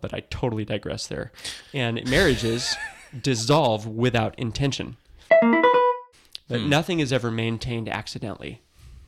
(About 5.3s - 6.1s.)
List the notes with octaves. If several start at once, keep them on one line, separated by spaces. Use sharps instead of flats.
E5
A#3
E4
B4
B4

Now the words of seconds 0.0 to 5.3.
But I totally digress there. And marriages dissolve without intention.